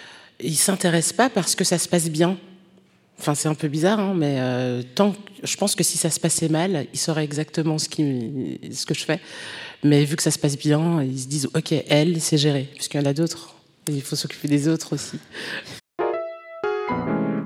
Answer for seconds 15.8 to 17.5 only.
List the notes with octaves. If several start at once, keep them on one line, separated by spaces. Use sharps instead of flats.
F4 F#4 G#4 A#4 D5 D#5
E5
F#4 G#4 F6
A#1 F2 B3 B5 C7
C3 E3 G#3 A3 C#4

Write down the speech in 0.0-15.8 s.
ils s'intéressent pas parce que ça se passe bien. Enfin, c'est un peu bizarre, hein, mais euh, tant, je pense que si ça se passait mal, ils sauraient exactement ce, qui, ce que je fais. Mais vu que ça se passe bien, ils se disent Ok, elle, c'est géré, puisqu'il y en a d'autres. Il faut s'occuper des autres aussi.